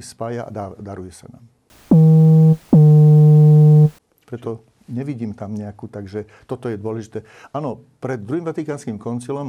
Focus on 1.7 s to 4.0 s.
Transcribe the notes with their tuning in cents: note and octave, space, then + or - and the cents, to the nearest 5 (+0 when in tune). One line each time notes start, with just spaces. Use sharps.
D#3 +35
D#3 -45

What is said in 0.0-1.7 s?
spája a daruje sa nám.